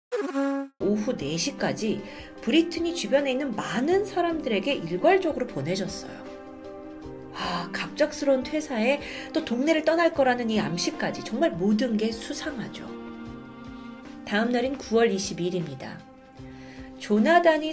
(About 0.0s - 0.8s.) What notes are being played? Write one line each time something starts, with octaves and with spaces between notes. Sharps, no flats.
B4
G#4
C#4
F#4
C#4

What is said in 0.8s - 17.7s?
오후 4시까지 브리트니 주변에 있는 많은 사람들에게 일괄적으로 보내졌어요. 아, 갑작스러운 퇴사에 또 동네를 떠날 거라는 이 암시까지 정말 모든 게 수상하죠. 다음 날인 9월 22일입니다. 조나단이